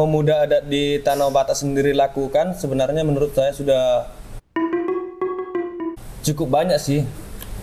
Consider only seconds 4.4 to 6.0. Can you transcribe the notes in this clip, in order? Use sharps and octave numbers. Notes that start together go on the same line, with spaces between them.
E4
F4
F#4
F#4
F#4
F4
E4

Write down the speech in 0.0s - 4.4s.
pemuda adat di Tanah Batak sendiri lakukan sebenarnya menurut saya sudah